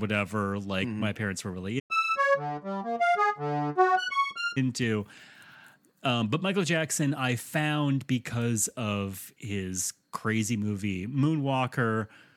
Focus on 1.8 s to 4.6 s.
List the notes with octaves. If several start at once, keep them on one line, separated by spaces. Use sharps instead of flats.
E6
C#5
D3
G3
A#3
F5
G#4
D3
F#4
F#6
C#6
F6